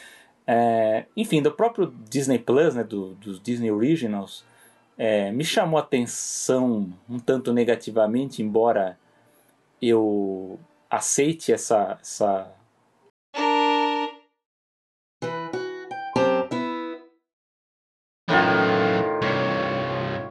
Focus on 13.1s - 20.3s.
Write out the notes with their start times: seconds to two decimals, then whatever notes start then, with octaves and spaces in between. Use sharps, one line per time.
13.34 D4 A#4
15.22 E3 B4
15.53 F#4
15.91 G5
16.16 F#2 C4 G4 A5 A#5
16.51 B3 E4 E5
18.29 F#2 A2 D#3 E3 F4
19.22 G2 C3 C#5